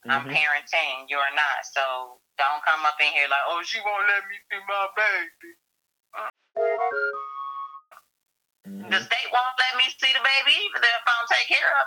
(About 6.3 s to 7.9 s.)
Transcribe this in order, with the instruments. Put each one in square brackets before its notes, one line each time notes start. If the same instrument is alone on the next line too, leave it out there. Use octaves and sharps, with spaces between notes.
[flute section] G#4 A#4 F5 [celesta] E5
[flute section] A#4 F5 F#5 [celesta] B5 C#6 E6
[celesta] G#4 C#5 G6 [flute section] F6
[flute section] C#6 [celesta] D#6